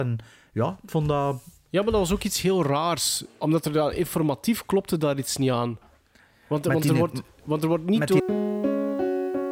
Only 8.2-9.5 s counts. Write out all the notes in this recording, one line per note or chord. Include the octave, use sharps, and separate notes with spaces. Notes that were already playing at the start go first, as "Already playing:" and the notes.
Already playing: F#4
G#3
C#4
F#4
C#4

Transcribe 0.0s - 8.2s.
En ja, ik vond dat... Ja, maar dat was ook iets heel raars. Omdat er daar informatief klopte daar iets niet aan. Want, want, er, wordt, want er wordt niet met door...